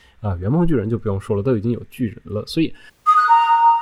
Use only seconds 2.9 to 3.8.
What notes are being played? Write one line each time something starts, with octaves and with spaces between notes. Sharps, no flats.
D#6
F#6
A#5